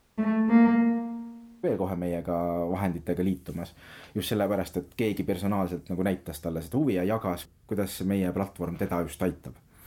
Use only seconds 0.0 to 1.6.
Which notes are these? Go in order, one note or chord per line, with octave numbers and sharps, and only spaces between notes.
A3
A#3